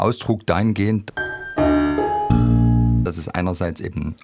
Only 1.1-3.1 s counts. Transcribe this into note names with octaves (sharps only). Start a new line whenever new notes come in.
G6
D2 D#5
G#4
A#1